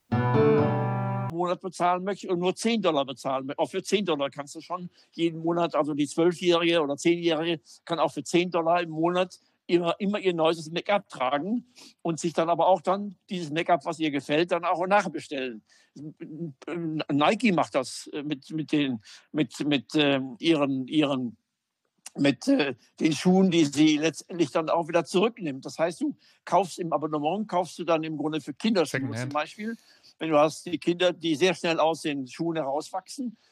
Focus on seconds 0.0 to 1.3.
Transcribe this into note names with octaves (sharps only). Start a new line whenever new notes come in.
B2 B3
D3 A3
B2 G3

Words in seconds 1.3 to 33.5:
Monat bezahlen möchtest und nur 10 Dollar bezahlen. möchtest. Auch für 10 Dollar kannst du schon jeden Monat, also die Zwölfjährige oder Zehnjährige kann auch für 10 Dollar im Monat immer, immer ihr neues Make-up tragen und sich dann aber auch dann dieses Make-up, was ihr gefällt, dann auch nachbestellen. Nike macht das mit, mit den, mit, mit äh, ihren, ihren mit äh, den Schuhen, die sie letztendlich dann auch wieder zurücknimmt. Das heißt, du kaufst im Abonnement, kaufst du dann im Grunde für Kinderschuhe zum Beispiel. Wenn du hast die Kinder, die sehr schnell aus den Schuhen herauswachsen,